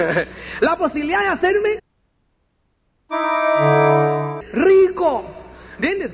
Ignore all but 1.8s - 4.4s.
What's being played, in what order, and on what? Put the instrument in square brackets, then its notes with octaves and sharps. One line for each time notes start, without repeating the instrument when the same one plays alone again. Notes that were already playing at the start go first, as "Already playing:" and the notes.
[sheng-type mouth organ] D#4 E4 D6
[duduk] D3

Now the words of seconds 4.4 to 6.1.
rico. ¿Entiendes?